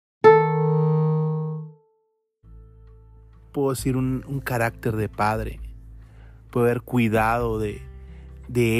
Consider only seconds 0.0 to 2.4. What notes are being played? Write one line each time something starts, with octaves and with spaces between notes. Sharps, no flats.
D#3 A4